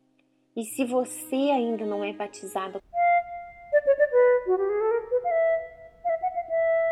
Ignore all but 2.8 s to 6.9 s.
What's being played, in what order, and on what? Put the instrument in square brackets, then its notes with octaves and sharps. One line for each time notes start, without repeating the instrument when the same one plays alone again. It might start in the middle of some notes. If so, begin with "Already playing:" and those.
[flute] F5
D5
C#5
D5
B4
F#4
G4
G#4
A4
A#4
B4
F5
E5
F5
E5
F#5
F5
E5